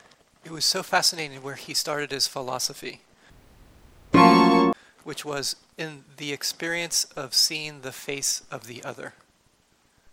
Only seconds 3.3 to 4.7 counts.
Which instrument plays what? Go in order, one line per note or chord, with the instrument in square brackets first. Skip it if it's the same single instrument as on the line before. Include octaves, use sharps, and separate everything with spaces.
[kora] F3 F4 [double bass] F#3 A3 [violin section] A#3 A5 C#6 [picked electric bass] C#4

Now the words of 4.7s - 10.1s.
which was in the experience of seeing the face of the other.